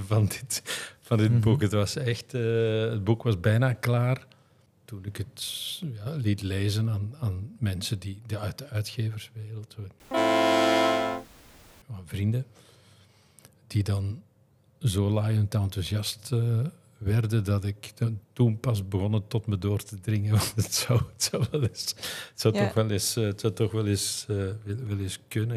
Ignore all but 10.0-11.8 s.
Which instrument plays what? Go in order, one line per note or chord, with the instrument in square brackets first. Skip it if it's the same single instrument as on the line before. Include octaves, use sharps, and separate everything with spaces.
[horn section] A2 C4 E4 F4